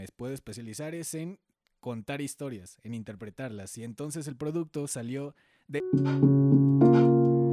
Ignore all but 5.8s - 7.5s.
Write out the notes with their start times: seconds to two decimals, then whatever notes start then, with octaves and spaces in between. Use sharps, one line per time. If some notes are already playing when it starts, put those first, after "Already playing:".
Already playing: F#4
5.93 C#3
6.22 C#3
6.52 C#3
6.81 A#3 F4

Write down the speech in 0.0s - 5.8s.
me puedo especializar es en contar historias, en interpretarlas. Y entonces el producto salió de